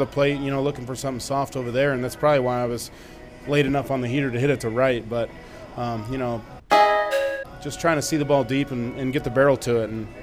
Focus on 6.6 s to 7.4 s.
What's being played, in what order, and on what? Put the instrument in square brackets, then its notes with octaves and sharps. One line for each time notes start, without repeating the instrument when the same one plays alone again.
[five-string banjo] E4 G#4 [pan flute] D#5
[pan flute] C#5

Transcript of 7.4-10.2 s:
just trying to see the ball deep and, and get the barrel to it, and